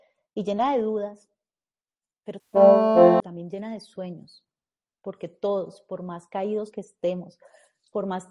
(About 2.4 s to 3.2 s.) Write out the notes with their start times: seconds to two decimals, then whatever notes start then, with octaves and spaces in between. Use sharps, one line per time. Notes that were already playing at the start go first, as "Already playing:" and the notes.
2.55 G3 A3
2.96 F3 C4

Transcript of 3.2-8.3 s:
también llena de sueños, porque todos, por más caídos que estemos, por más